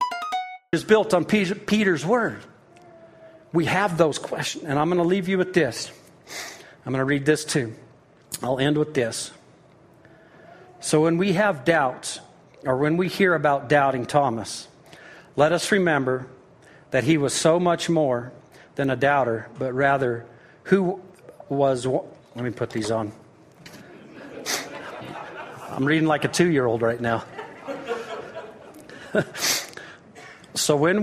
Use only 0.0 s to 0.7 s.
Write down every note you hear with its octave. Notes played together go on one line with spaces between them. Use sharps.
B5
F5
D#6
F#5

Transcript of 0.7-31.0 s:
is built on Peter's word? we have those questions. And I'm going to leave you with this. I'm going to read this too. I'll end with this. So when we have doubts, or when we hear about doubting Thomas, let us remember that he was so much more than a doubter, but rather who was. Let me put these on. I'm reading like a two year old right now. so when